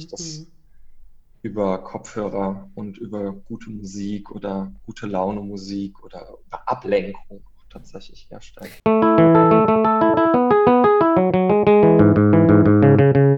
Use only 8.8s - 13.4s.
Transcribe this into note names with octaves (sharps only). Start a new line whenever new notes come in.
A3
E4
E3
A4
A3
A3
A4
E4
E4
B3
G#4
B3
G#4
E4
F#3
F#3
G#3
G#3
E3
G#2
G#2
E3
G#2
G#2
C#3
C#3
C#3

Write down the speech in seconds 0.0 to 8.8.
ich das mhm. über Kopfhörer und über gute Musik oder gute Laune Musik oder über Ablenkung tatsächlich herstellen.